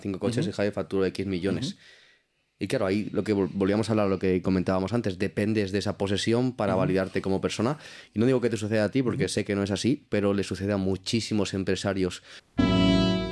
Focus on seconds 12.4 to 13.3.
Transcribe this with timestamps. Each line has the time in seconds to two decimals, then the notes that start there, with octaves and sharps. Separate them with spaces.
12.59 A1 F#2 C4 C#4 E4